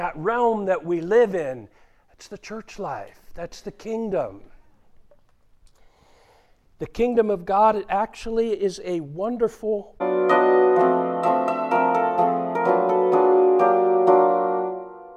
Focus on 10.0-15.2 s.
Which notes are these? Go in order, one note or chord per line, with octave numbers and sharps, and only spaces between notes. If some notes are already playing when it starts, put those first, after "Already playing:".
Already playing: F#3 B3 D4 F4 D5
F#3 B3 D4 F4 D#5
F3 A3 C4
F3 A3 C4 E5
E5
F3 A3 C4 A#4
A4
F3 A3 C4 G#4
A#4
F#3 A#3 D4 F4 B4
A4
F#3 A#3 D4 F4 G#4
F#3 A#3 D4 F4 G4
F#3 A#3 D4 F4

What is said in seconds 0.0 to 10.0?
that realm that we live in, that's the church life, that's the kingdom. The kingdom of God actually is a wonderful